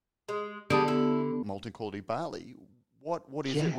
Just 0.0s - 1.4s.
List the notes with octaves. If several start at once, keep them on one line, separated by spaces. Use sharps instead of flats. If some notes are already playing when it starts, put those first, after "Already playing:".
G#3
D3 G3 B3 G#4 A5
E4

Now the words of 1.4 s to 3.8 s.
malting quality barley. What what is yeah.